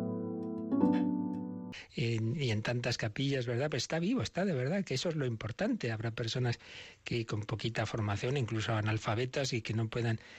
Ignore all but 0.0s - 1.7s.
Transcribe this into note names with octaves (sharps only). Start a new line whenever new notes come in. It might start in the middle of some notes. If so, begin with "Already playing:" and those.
Already playing: A2 F#3 B3
C#4
F#3 B3 D4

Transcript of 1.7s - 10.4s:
y en tantas capillas, ¿verdad? Pues está vivo, está de verdad, que eso es lo importante. Habrá personas que con poquita formación, incluso analfabetas y que no puedan